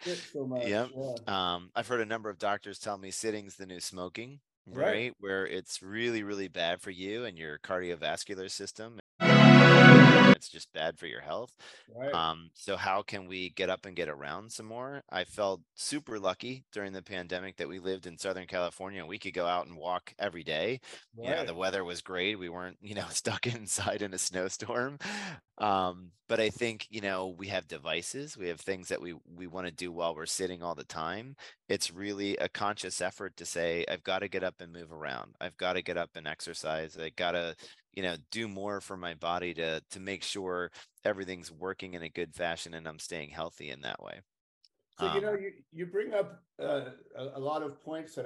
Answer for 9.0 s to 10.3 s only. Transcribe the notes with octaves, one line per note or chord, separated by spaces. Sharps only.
C#3 F3 G#3 B3 E5 F#5
B4 C#5
C3 D#3 G3 B3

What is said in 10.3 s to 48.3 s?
It's just bad for your health. Right. Um, so how can we get up and get around some more? I felt super lucky during the pandemic that we lived in Southern California and we could go out and walk every day. Right. Yeah, the weather was great. We weren't, you know, stuck inside in a snowstorm. Um, but I think, you know, we have devices, we have things that we we want to do while we're sitting all the time. It's really a conscious effort to say, I've got to get up and move around. I've got to get up and exercise. I got to, you know, do more for my body to to make sure everything's working in a good fashion and I'm staying healthy in that way. So you know, um, you, you bring up uh, a, a, lot of points that